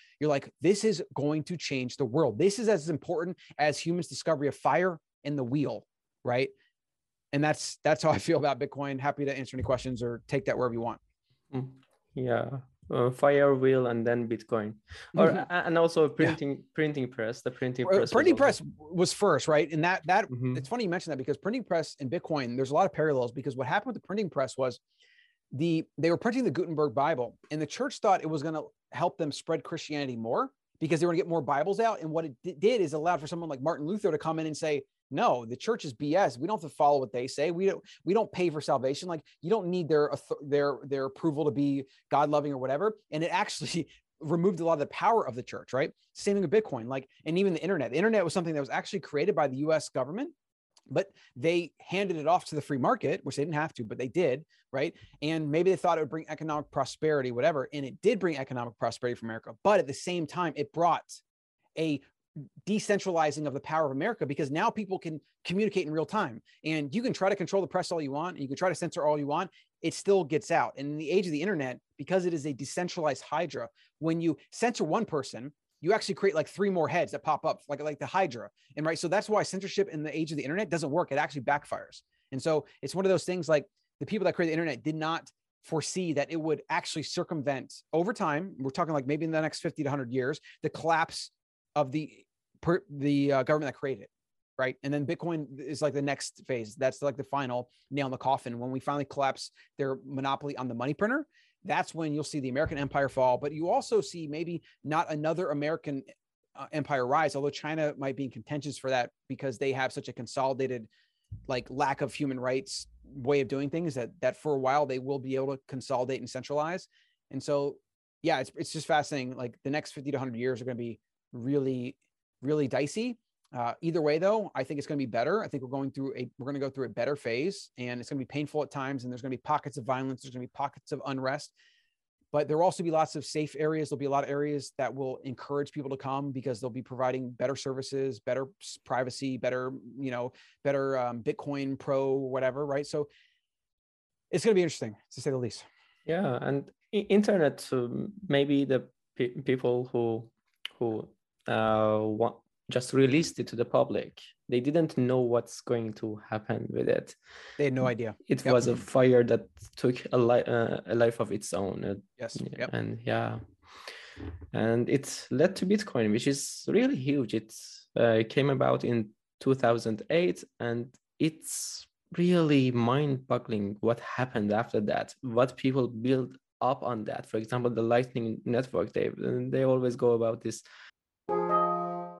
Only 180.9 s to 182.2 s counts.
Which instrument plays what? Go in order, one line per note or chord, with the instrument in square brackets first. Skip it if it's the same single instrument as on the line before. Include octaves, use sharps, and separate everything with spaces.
[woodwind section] F3 [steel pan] G#4
[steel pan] D#5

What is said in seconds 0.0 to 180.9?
you're like, this is going to change the world. This is as important as humans' discovery of fire and the wheel, right? And that's that's how I feel about Bitcoin. Happy to answer any questions or take that wherever you want. Mm. Yeah, uh, fire wheel and then bitcoin or mm-hmm. and also printing yeah. printing press the printing press printing was press was first right and that that mm-hmm. it's funny you mentioned that because printing press and bitcoin there's a lot of parallels because what happened with the printing press was the they were printing the gutenberg bible and the church thought it was going to help them spread christianity more because they were going to get more bibles out and what it did is allowed for someone like martin luther to come in and say no, the church is BS. We don't have to follow what they say. We don't we don't pay for salvation. Like you don't need their their their approval to be God loving or whatever. And it actually removed a lot of the power of the church, right? Same thing with Bitcoin, like and even the internet. The internet was something that was actually created by the US government but they handed it off to the free market, which they didn't have to, but they did, right? And maybe they thought it would bring economic prosperity, whatever. And it did bring economic prosperity for America. But at the same time, it brought a decentralizing of the power of America because now people can communicate in real time and you can try to control the press all you want and you can try to censor all you want it still gets out. And in the age of the internet because it is a decentralized hydra when you censor one person you actually create like three more heads that pop up like like the hydra and right so that's why censorship in the age of the internet doesn't work. It actually backfires. And so it's one of those things like the people that create the internet did not foresee that it would actually circumvent over time we're talking like maybe in the next 50 to 100 years the collapse of the per, the uh, government that created it right and then bitcoin is like the next phase that's like the final nail in the coffin when we finally collapse their monopoly on the money printer that's when you'll see the American empire fall. But you also see maybe not another American uh, empire rise, although China might be in contentions for that because they have such a consolidated, like lack of human rights way of doing things that that for a while they will be able to consolidate and centralize. And so, yeah, it's it's just fascinating. Like the next fifty to hundred years are going to be really, really dicey. Uh, either way, though, I think it's going to be better. I think we're going through a we're going to go through a better phase, and it's going to be painful at times, and there's going to be pockets of violence. There's going to be pockets of unrest, but there will also be lots of safe areas. There'll be a lot of areas that will encourage people to come because they'll be providing better services, better privacy, better you know, better um, Bitcoin Pro, whatever, right? So it's going to be interesting to say the least. Yeah, and internet um, maybe the pe- people who who uh, just released it to the public. They didn't know what's going to happen with it. They had no idea. It yep. was a fire that took a, li- uh, a life of its own. Uh, yes. Yep. And yeah, and it led to Bitcoin, which is really huge. It uh, came about in 2008, and it's really mind-boggling what happened after that. What people built up on that. For example, the Lightning Network. They they always go about this